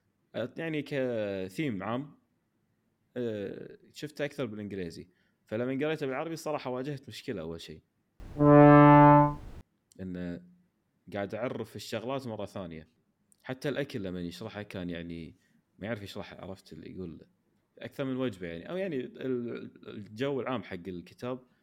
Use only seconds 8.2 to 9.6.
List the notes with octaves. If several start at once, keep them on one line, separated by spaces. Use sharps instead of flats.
D3